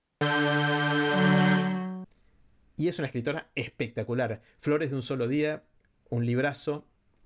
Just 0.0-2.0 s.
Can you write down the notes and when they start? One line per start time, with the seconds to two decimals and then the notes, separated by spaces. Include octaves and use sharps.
0.21 D3 G6
1.10 F#3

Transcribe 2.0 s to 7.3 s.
Y es una escritora espectacular. Flores de un solo día, un librazo